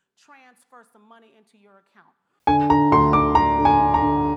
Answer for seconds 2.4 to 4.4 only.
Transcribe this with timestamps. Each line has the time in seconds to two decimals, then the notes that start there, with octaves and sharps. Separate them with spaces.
2.47 D3 G#5
2.70 D3 A#5
2.92 D2 C6
3.13 D3 D6
3.35 D3 A#5
3.58 D3
3.65 G#5
3.80 D3
3.94 A#5
4.02 D3